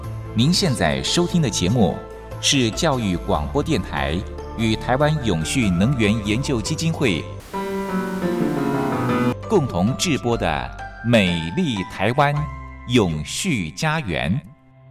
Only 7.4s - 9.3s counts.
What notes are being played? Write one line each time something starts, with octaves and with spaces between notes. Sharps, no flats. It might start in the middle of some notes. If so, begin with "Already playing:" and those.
G3
F#3
F3
D3
C#3
C3
B2
B2